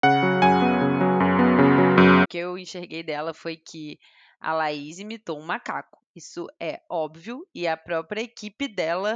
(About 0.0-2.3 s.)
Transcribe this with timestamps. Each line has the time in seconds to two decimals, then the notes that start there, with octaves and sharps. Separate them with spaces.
0.03 C#3 F#5
0.23 F#3
0.42 F#2 G#5
0.62 B3
0.81 C#3
1.01 F#3
1.20 F#2
1.39 B3
1.59 C#3
1.78 F#3
1.98 F#2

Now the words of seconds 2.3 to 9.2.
que eu enxerguei dela foi que a Laís imitou um macaco. Isso é óbvio e a própria equipe dela